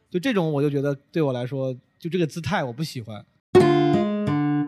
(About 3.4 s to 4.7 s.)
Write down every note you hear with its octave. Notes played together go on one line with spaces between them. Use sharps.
F#4
D3 F4
G#3
D3